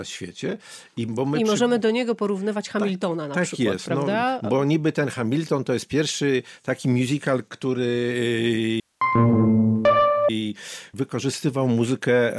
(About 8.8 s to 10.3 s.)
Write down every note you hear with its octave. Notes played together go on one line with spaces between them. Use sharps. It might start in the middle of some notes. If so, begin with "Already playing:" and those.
C6
A#2
A2
D5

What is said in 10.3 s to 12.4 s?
wykorzystywał muzykę